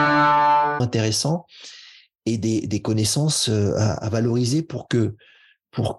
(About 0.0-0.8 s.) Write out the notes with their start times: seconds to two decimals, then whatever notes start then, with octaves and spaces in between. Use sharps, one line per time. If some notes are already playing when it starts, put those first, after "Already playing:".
Already playing: D3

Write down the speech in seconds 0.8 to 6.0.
intéressants et des, des connaissances euh, à, valoriser pour que, pour